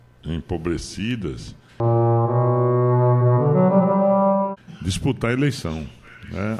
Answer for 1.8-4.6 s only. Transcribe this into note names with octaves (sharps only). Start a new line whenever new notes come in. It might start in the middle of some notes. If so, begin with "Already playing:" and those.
Already playing: A#2
B2
B2
D3
F#3
G3
F#3
G3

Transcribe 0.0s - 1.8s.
empobrecidas,